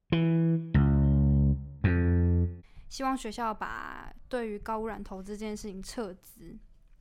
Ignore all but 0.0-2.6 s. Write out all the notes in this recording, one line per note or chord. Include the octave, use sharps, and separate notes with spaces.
E3
C#2
F2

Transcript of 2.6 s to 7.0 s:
希望学校把对于高污染投资这件事情撤资。